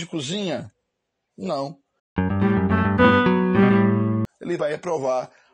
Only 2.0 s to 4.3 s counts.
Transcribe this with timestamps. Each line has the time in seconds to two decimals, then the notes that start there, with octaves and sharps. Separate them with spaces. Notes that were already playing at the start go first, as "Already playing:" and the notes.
2.18 F#2
2.30 G2
2.42 A2 G3
2.57 F#2
2.70 F#2 A3
2.85 G2
2.99 F#2 B3
3.04 A2
3.08 G2
3.26 F#3
3.55 A2 G3
3.62 B2
3.71 A2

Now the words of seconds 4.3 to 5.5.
ele vai aprovar